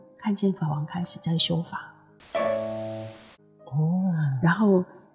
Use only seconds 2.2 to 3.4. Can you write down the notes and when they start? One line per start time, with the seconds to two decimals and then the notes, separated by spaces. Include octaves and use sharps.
2.35 A2 C#5 D5 E5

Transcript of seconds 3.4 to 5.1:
哦，然后